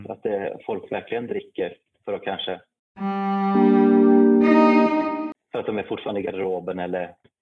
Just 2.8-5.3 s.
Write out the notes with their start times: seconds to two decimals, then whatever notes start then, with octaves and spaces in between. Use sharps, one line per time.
2.99 G3
3.55 A#3 D4 G4
4.43 D#4